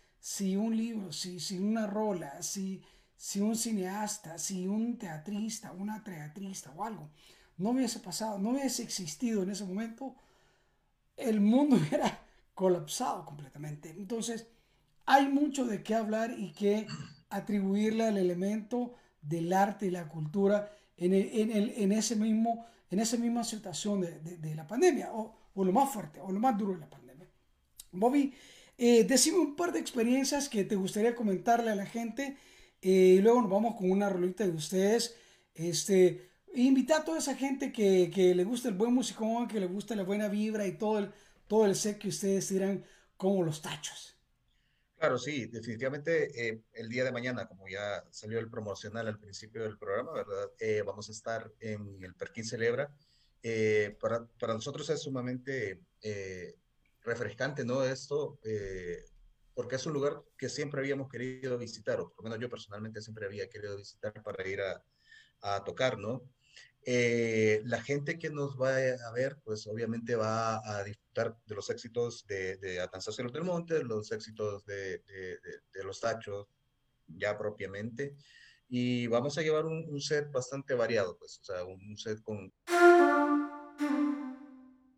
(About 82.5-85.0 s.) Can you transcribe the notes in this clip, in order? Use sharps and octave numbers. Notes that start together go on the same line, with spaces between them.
F4
D4
D4
C4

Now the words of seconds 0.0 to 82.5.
si un libro, si, si una rola, si, si un cineasta, si un teatrista, una teatrista o algo, no hubiese pasado, no hubiese existido en ese momento, el mundo hubiera colapsado completamente. Entonces, hay mucho de qué hablar y que atribuirle al elemento del arte y la cultura en, ese mismo, en esa misma situación de, la pandemia, o, lo más fuerte, o lo más duro de la pandemia. Bobby, eh, decime un par de experiencias que te gustaría comentarle a la gente eh, y luego nos vamos con una rolita de ustedes. Este, invita a toda esa gente que, que le gusta el buen musicón, que le gusta la buena vibra y todo el, todo el set que ustedes tiran como los tachos. Claro, sí, definitivamente eh, el día de mañana, como ya salió el promocional al principio del programa, ¿verdad? Eh, vamos a estar en el Perquín Celebra. Eh, para, para nosotros es sumamente eh, refrescante, ¿no? Esto, eh, porque es un lugar que siempre habíamos querido visitar, o por lo menos yo personalmente siempre había querido visitar para ir a, a tocar, ¿no? Eh, la gente que nos va a ver, pues obviamente va a disfrutar de los éxitos de, de Atanzaceros del Monte, los éxitos de, de- de- los Tachos, ya propiamente. Y vamos a llevar un, un set bastante variado, pues, o sea, un, set con,